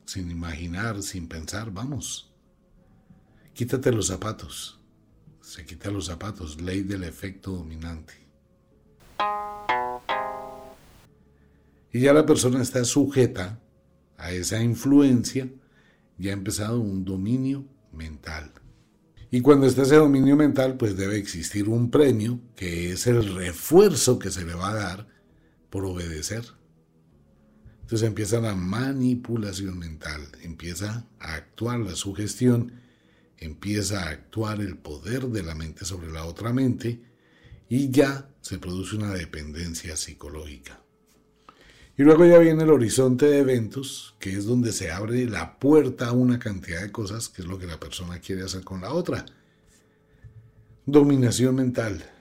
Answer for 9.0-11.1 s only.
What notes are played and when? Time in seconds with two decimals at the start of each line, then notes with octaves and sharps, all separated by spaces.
9.20 G#3
9.69 B2
10.09 C3 G#3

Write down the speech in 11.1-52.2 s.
Y ya la persona está sujeta a esa influencia, ya ha empezado un dominio mental. Y cuando está ese dominio mental, pues debe existir un premio, que es el refuerzo que se le va a dar por obedecer. Entonces empieza la manipulación mental, empieza a actuar la sugestión, empieza a actuar el poder de la mente sobre la otra mente y ya se produce una dependencia psicológica. Y luego ya viene el horizonte de eventos, que es donde se abre la puerta a una cantidad de cosas, que es lo que la persona quiere hacer con la otra. Dominación mental.